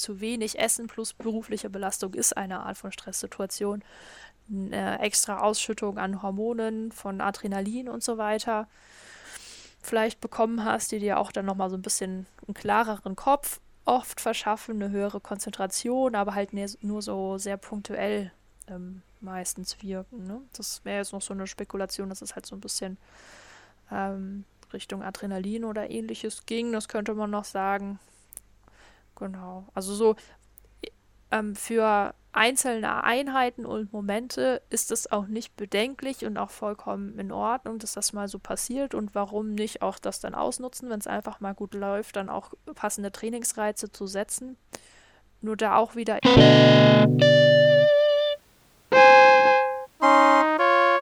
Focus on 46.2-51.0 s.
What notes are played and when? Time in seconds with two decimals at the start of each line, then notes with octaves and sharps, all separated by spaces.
46.25 C4 B4
46.37 B2 D3 A3 D#5
47.22 D5
48.93 C5 G#5
50.02 C#4 D#4 C6
50.59 F4 C#5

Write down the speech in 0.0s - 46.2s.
zu wenig Essen plus berufliche Belastung ist eine Art von Stresssituation, eine extra Ausschüttung an Hormonen, von Adrenalin und so weiter vielleicht bekommen hast, die dir auch dann nochmal so ein bisschen einen klareren Kopf oft verschaffen, eine höhere Konzentration, aber halt nur so sehr punktuell ähm, meistens wirken. Ne? Das wäre jetzt noch so eine Spekulation, dass es halt so ein bisschen ähm, Richtung Adrenalin oder ähnliches ging. Das könnte man noch sagen. Genau. Also so ähm, für einzelne Einheiten und Momente ist es auch nicht bedenklich und auch vollkommen in Ordnung, dass das mal so passiert und warum nicht auch das dann ausnutzen, wenn es einfach mal gut läuft, dann auch passende Trainingsreize zu setzen. Nur da auch wieder